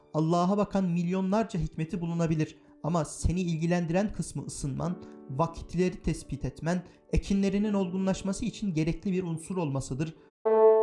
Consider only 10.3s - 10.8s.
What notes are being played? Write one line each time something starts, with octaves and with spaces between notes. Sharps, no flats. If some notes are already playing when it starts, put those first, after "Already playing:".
A3